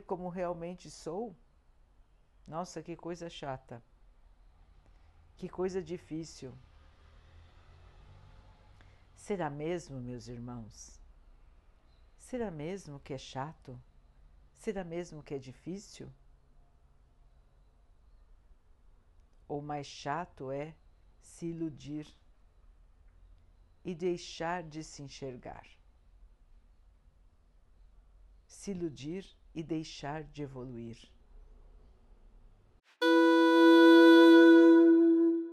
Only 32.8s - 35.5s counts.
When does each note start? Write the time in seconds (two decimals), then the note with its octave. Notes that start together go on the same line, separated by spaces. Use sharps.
33.02 E4 B4